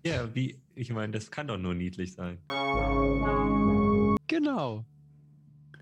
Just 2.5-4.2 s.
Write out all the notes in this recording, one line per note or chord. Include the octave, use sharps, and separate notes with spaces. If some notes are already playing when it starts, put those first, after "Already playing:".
Already playing: C#3 C#6
G#1
G#3
F#2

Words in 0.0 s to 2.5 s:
Ja, wie, ich meine, das kann doch nur niedlich sein.